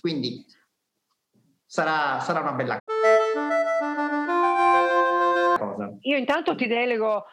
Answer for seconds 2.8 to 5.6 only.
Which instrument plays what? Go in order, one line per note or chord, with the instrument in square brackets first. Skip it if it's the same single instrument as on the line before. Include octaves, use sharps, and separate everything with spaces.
[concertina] A4
E5
A4
D4
E5
E5
D4
D4
D4
F4
G5
F4
C5
F4
F4
C5
F4